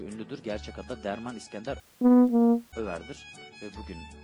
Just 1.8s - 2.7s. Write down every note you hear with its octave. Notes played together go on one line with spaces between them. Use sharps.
B3
A#3